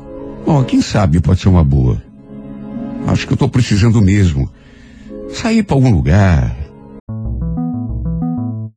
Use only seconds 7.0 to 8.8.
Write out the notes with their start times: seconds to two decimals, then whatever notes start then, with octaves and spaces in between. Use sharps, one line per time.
7.09 A2
7.25 B1
7.41 E3
7.57 B3
7.74 A2
7.89 B1
8.05 E3
8.22 B3
8.38 A2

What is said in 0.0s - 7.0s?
Ó, oh, quem sabe pode ser uma boa. Acho que eu estou precisando mesmo. Sair para algum lugar,